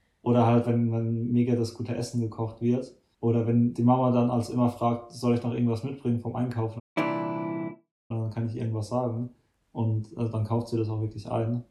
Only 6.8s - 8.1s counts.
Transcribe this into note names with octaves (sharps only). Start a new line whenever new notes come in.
C2 A#2 E3 D4 E4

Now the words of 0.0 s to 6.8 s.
Oder halt, wenn, wenn mega das gute Essen gekocht wird. Oder wenn die Mama dann als immer fragt, soll ich noch irgendwas mitbringen vom Einkaufen,